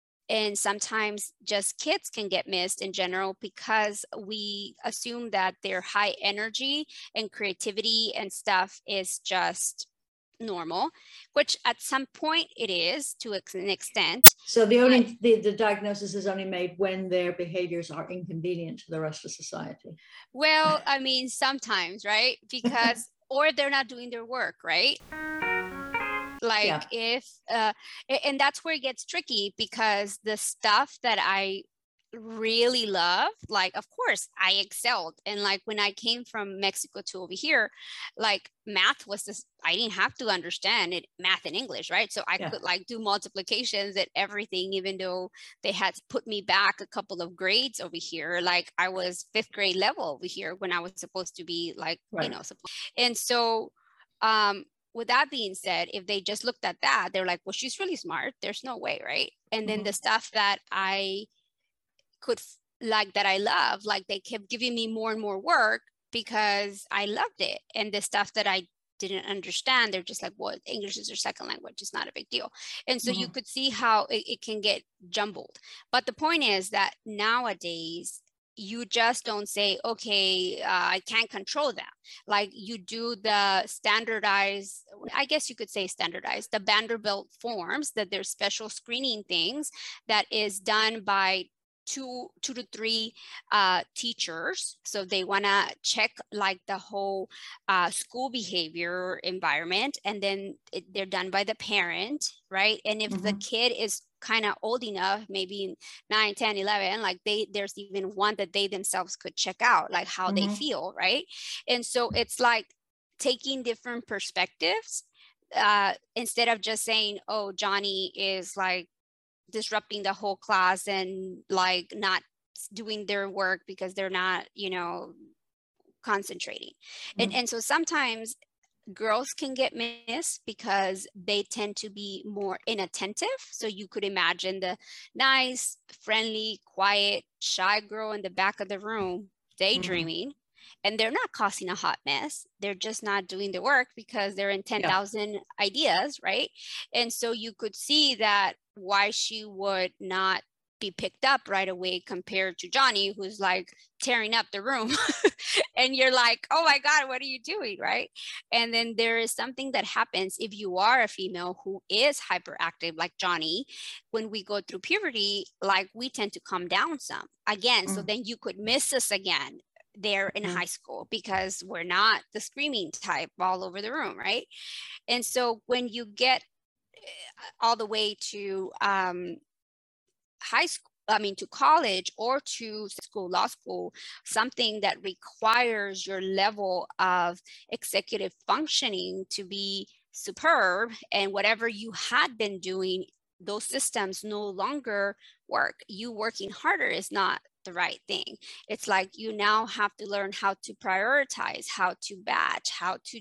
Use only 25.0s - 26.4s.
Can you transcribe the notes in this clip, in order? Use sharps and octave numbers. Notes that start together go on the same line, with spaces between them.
D#4
F#3 F#4 A#4
C#4
A#4
C#4 G#4 C5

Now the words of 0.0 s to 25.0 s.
and sometimes just kids can get missed in general because we assume that their high energy and creativity and stuff is just normal which at some point it is to an extent. So the only the, the diagnosis is only made when their behaviors are inconvenient to the rest of society. Well i mean sometimes right? Because or they're not doing their work right?